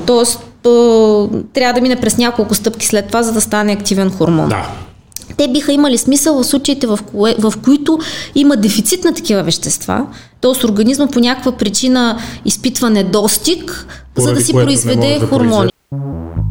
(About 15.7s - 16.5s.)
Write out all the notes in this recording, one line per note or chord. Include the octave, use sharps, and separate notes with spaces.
C#3
E2
G#1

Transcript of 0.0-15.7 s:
Тоест, трябва да мине през няколко стъпки след това, за да стане активен хормон. Да. Те биха имали смисъл в случаите, в, кое, в които има дефицит на такива вещества, т.е. организма по някаква причина изпитва недостиг, за да Поради си произведе да хормони.